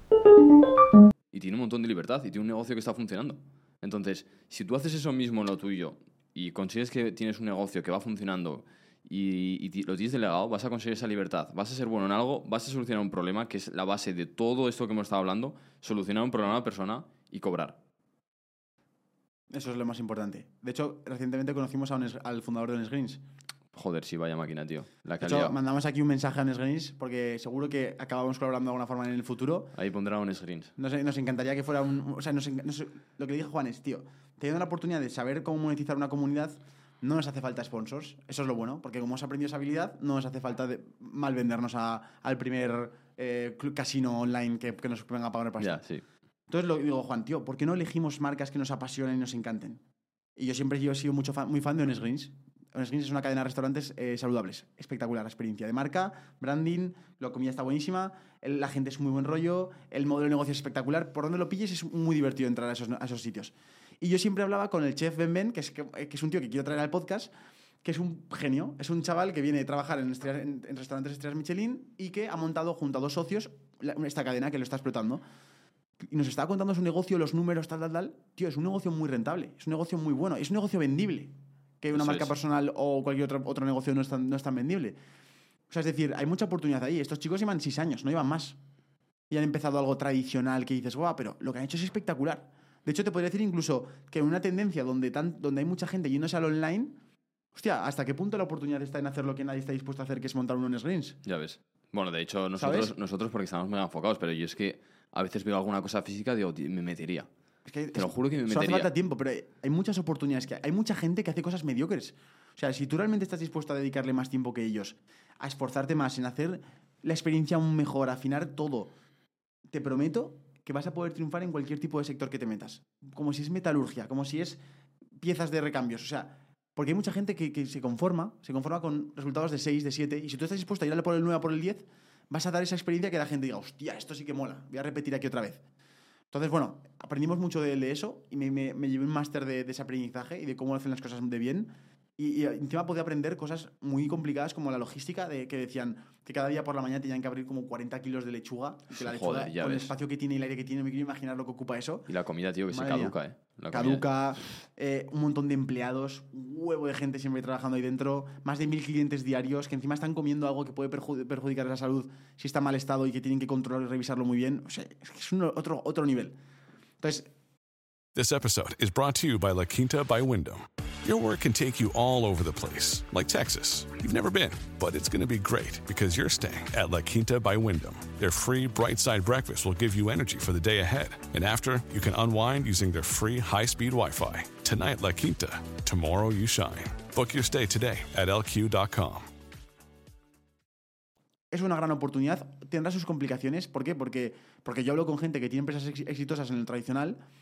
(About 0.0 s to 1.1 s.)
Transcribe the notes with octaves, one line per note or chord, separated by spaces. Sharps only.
A4
G#4
D4
D4
C5
D6
G#3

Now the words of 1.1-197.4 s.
y tiene un montón de libertad y tiene un negocio que está funcionando. Entonces, si tú haces eso mismo en lo tuyo y consigues que tienes un negocio que va funcionando y, y lo tienes delegado, vas a conseguir esa libertad, vas a ser bueno en algo, vas a solucionar un problema, que es la base de todo esto que hemos estado hablando, solucionar un problema a una persona y cobrar. Eso es lo más importante. De hecho, recientemente conocimos a al fundador de Nesgreens. Joder, sí, vaya máquina, tío. La De hecho, calidad. mandamos aquí un mensaje a Nesgreens porque seguro que acabamos colaborando de alguna forma en el futuro. Ahí pondrá un screens. Nos, nos encantaría que fuera un... O sea, nos nos- lo que le dije Juan es, tío, teniendo la oportunidad de saber cómo monetizar una comunidad, no nos hace falta sponsors. Eso es lo bueno, porque como hemos aprendido esa habilidad, no nos hace falta de mal vendernos a- al primer eh, club- casino online que, que nos venga a pagar el Ya, pastel. sí. Entonces lo digo, Juan, tío, ¿por qué no elegimos marcas que nos apasionen y nos encanten? Y yo siempre yo he sido mucho fan- muy fan de Honest Greens. Honest es una cadena de restaurantes eh, saludables. Espectacular la experiencia de marca, branding, la comida está buenísima, el- la gente es muy buen rollo, el modelo de negocio es espectacular. Por donde lo pilles es muy divertido entrar a esos, sitios. Y yo siempre hablaba con el chef Ben Ben, que es, que, que es un tío que quiero traer al podcast, que es un genio, es un chaval que viene a trabajar en, estrellas- en- en restaurantes estrellas Michelin y que ha montado junto a dos socios esta cadena que lo está explotando y nos estaba contando su negocio, los números, tal, tal, tal. Tío, es un negocio muy rentable, es un negocio muy bueno, es un negocio vendible. Que una Eso marca es. personal o cualquier otro, otro negocio no es, tan, no es tan vendible. O sea, es decir, hay mucha oportunidad ahí. Estos chicos llevan seis años, no llevan más. Y han empezado algo tradicional que dices, guau, pero lo que han hecho es espectacular. De hecho, te podría decir incluso que en una tendencia donde, tan, donde hay mucha gente yéndose al online, hostia, ¿hasta qué punto la oportunidad está en hacer lo que nadie está dispuesto a hacer, que es montar unos greens? Ya ves. Bueno, de hecho, nosotros, ¿Sabes? nosotros porque estamos mega enfocados, pero yo es que a veces veo alguna cosa física y digo, "Tío, me metería. Es que Te lo juro que me solo hace metería. falta tiempo, pero hay, hay muchas oportunidades. que Hay mucha gente que hace cosas mediocres. O sea, si tú realmente estás dispuesto a dedicarle más tiempo que ellos, a esforzarte más en hacer la experiencia aún mejor, afinar todo, te prometo que vas a poder triunfar en cualquier tipo de sector que te metas. Como si es metalurgia, como si es piezas de recambios. O sea, porque hay mucha gente que, que se conforma, se conforma con resultados de 6, de 7, y si tú estás dispuesto a ir a por el 9, a por el 10, vas a dar esa experiencia que la gente diga, hostia, esto sí que mola, voy a repetir aquí otra vez. Entonces, bueno, aprendimos mucho de, eso y me, me- me llevé un máster de, de ese aprendizaje y de cómo hacen las cosas de bien. Y, y encima podía aprender cosas muy complicadas como la logística, de que decían que cada día por la mañana tenían que abrir como 40 kilos de lechuga. Y que la lechuga, Joder, ya con el ves. espacio que tiene y el aire que tiene, me quiero imaginar lo que ocupa eso. Y la comida, tío, que Madre se mía. caduca, ¿eh? La Caduca, eh, un montón de empleados, un huevo de gente siempre trabajando ahí dentro, más de mil clientes diarios que encima están comiendo algo que puede perju- perjudicar la salud si está en mal estado y que tienen que controlar y revisarlo muy bien. O sea, es que es un otro, otro nivel. Entonces, This episode is brought to you by La Quinta by Wyndham. Your work can take you all over the place, like Texas. You've never been, but it's going to be great because you're staying at La Quinta by Wyndham. Their free bright side breakfast will give you energy for the day ahead. And after, you can unwind using their free high speed Wi Fi. Tonight, La Quinta. Tomorrow, you shine. Book your stay today at lq.com. es una gran oportunidad. Tendrá sus complicaciones. ¿Por qué? Porque, porque yo hablo con gente que tiene empresas ex- exitosas en el tradicional